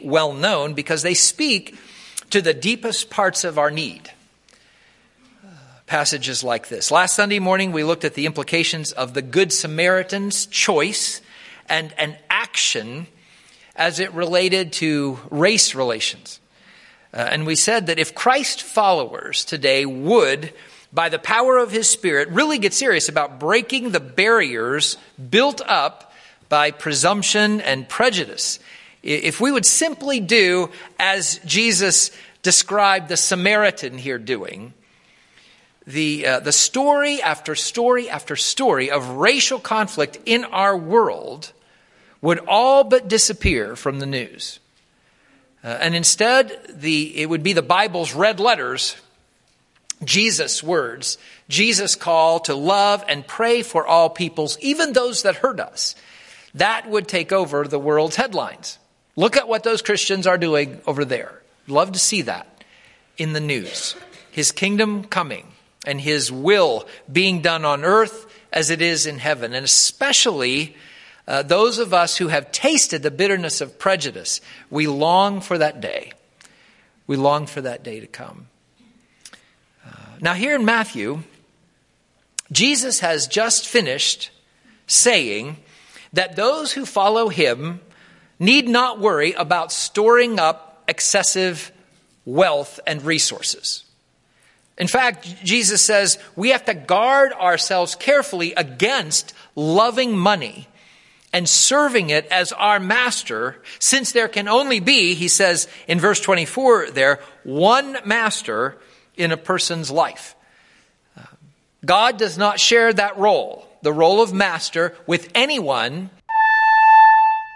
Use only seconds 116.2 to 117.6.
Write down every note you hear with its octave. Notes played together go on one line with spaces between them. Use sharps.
A5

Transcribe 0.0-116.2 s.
well known because they speak to the deepest parts of our need. Passages like this. Last Sunday morning, we looked at the implications of the Good Samaritan's choice and an action as it related to race relations. Uh, and we said that if Christ followers today would by the power of his Spirit, really get serious about breaking the barriers built up by presumption and prejudice. If we would simply do as Jesus described the Samaritan here doing, the, uh, the story after story after story of racial conflict in our world would all but disappear from the news. Uh, and instead, the, it would be the Bible's red letters Jesus' words, Jesus' call to love and pray for all peoples, even those that hurt us, that would take over the world's headlines. Look at what those Christians are doing over there. Love to see that in the news. His kingdom coming and his will being done on earth as it is in heaven. And especially uh, those of us who have tasted the bitterness of prejudice, we long for that day. We long for that day to come. Now, here in Matthew, Jesus has just finished saying that those who follow him need not worry about storing up excessive wealth and resources. In fact, Jesus says we have to guard ourselves carefully against loving money and serving it as our master, since there can only be, he says in verse 24 there, one master in a person's life. God does not share that role, the role of master, with anyone